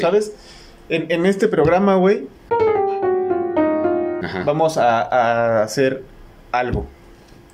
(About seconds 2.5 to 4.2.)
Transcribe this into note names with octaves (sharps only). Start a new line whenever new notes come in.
A#4
A4
G#4
G4
F#4
F4
D#4
F4